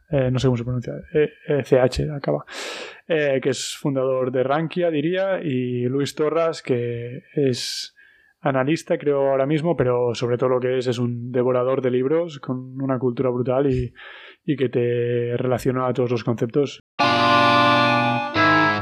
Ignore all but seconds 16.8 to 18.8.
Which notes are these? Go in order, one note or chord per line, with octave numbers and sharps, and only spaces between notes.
B2 D4 F4 G#5 C6 D6
G#2 D#3 E4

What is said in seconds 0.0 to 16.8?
Eh, no sé cómo se pronuncia, CH eh, que es fundador de Rankia, diría, y Luis Torras, que es analista, creo ahora mismo, pero sobre todo lo que es es un devorador de libros con una cultura brutal y, que te relaciona a todos los conceptos.